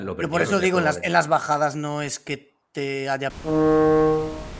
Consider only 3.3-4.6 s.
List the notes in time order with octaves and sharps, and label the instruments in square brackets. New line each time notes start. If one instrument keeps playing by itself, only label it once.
[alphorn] D#3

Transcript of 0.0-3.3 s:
Lo Pero por eso digo, en las, en las, bajadas no es que te haya